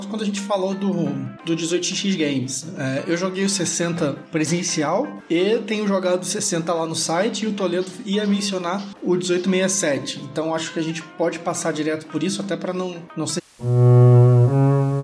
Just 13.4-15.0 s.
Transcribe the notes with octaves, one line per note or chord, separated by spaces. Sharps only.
B2
C#3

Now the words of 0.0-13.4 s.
quando a gente falou do, do 18x Games. É, eu joguei o 60 presencial e tenho jogado 60 lá no site e o Toledo ia mencionar o 1867. Então acho que a gente pode passar direto por isso, até para não, não ser